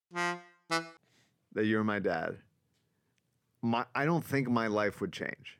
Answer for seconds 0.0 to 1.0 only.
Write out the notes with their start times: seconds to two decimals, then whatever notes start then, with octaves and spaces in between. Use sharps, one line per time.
0.13 F3
0.71 E3